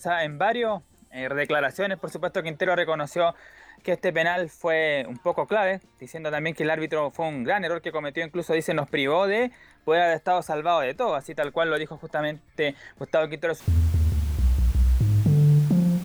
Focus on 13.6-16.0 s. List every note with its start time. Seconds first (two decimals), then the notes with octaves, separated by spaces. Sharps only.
13.68 E2
13.94 D#2
14.12 D2
14.39 B1
14.58 A#1
14.75 B1
15.01 G#2
15.26 D3
15.71 F3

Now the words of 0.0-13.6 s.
O sea, en varios eh, declaraciones, por supuesto, Quintero reconoció que este penal fue un poco clave, diciendo también que el árbitro fue un gran error que cometió, incluso dice nos privó de poder haber estado salvado de todo, así tal cual lo dijo justamente Gustavo Quintero sus